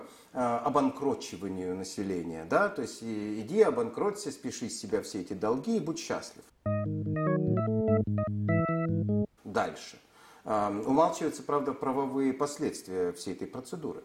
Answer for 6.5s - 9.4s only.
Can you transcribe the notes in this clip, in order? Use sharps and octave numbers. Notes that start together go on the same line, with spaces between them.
G#2 D#5
D#3
D#3
D#5
F#3 C#5
A2
E5
A3
G#2 E5
G#2
D#5
G#2
E3 E5
E3
G#2
G#3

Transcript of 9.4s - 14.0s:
Дальше. Э, умалчиваются, правда, правовые последствия всей этой процедуры.